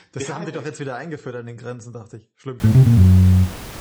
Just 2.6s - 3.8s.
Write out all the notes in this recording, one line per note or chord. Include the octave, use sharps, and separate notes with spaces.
A2
C3
A#2
F#2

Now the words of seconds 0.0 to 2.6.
das haben die doch jetzt wieder eingeführt an den Grenzen, dachte ich. Schlimm,